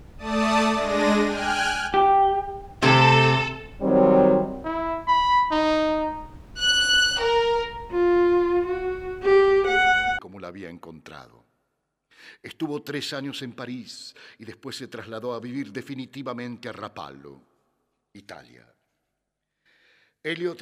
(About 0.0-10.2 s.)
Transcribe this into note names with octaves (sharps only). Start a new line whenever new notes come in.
A3 D5 A5 D#6
G#3 D4 A#6 D#7
G5 G#5 F6 F#6
G4
C3 A3 C4 A4
D#3 F#3 G3 C4
E4
B5
D#4
F#6
A#4
F4
F#4
G4
F#5